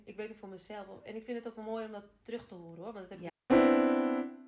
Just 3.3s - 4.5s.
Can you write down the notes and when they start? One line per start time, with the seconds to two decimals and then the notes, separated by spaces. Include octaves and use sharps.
3.50 B3 C4 D4 E4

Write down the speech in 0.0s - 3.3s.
Ik weet ook voor mezelf. En ik vind het ook mooi om dat terug te horen hoor. Want dat heb ik Ja.